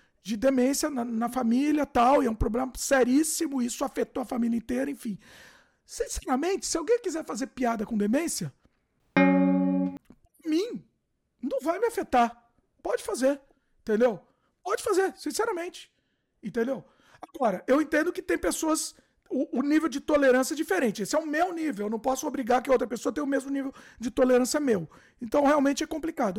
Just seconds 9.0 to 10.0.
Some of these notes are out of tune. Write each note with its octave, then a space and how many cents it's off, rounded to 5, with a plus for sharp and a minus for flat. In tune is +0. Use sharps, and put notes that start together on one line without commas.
F#3 +0 C#4 +0 C#5 +45